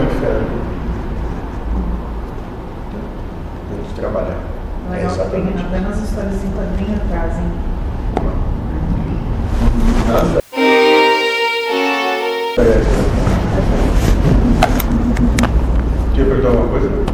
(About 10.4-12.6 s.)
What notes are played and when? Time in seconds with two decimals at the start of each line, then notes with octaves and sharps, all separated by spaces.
10.58 C4 D#4 G4 A#4
11.68 A#3 C#4 F#4 A4
12.24 A#4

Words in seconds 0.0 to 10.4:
e inferno. Então, é tem que trabalhar. Não é, é exatamente. Apenas histórias em quadrinho trazem. Nada